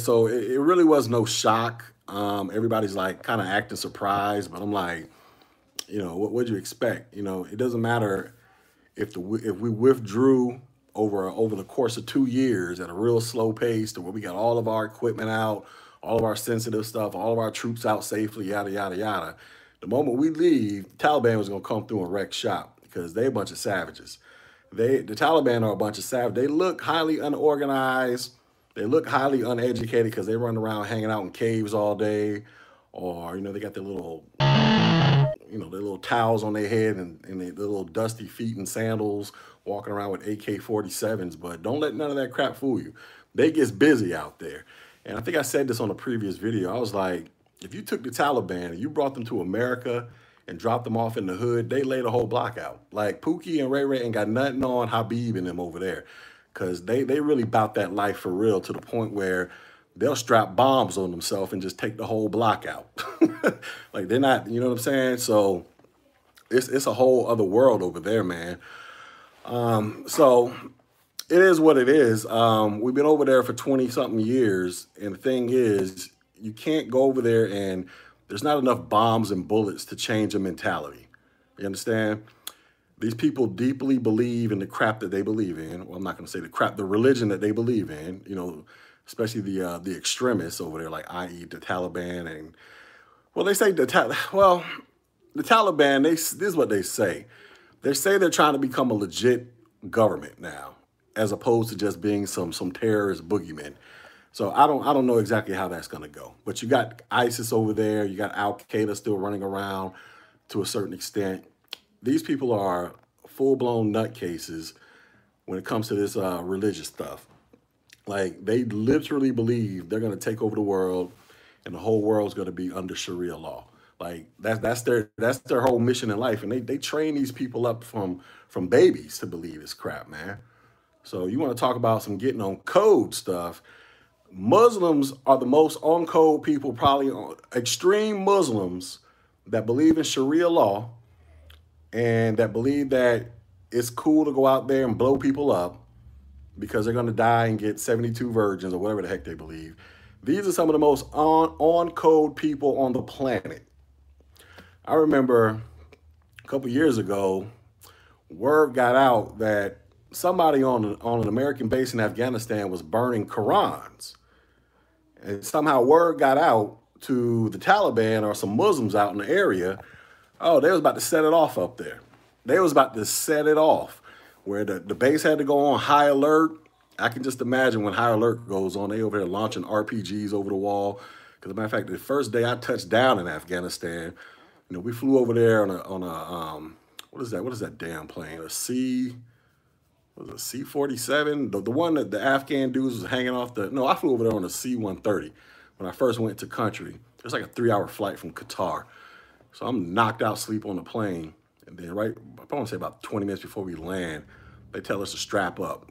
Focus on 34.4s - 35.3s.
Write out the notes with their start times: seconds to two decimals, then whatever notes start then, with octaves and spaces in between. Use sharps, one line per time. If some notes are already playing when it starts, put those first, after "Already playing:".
Already playing: C#3 D#5
34.55 A3
34.78 E3
35.00 C#3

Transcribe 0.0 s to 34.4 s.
So it, it really was no shock. Um, everybody's like kind of acting surprised, but I'm like you know, what would you expect? You know, it doesn't matter if the if we withdrew over over the course of two years at a real slow pace to where we got all of our equipment out, all of our sensitive stuff, all of our troops out safely, yada yada yada. The moment we leave, Taliban was gonna come through and wreck shop because they a bunch of savages. They the Taliban are a bunch of savages. They look highly unorganized. They look highly uneducated because they run around hanging out in caves all day, or you know they got their little